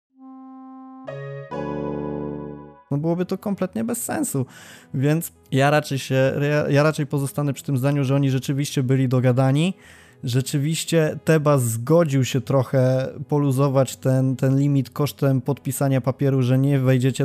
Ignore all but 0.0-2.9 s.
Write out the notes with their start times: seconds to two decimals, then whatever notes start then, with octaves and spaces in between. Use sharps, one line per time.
0.12 C4
1.07 C#3 C#5 D#5
1.51 D2 F3 B4 C#5 G#5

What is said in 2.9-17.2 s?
No byłoby to kompletnie bez sensu, więc ja raczej się, ja, ja raczej pozostanę przy tym zdaniu, że oni rzeczywiście byli dogadani, rzeczywiście Tebas zgodził się trochę poluzować ten, ten limit kosztem podpisania papieru, że nie wejdziecie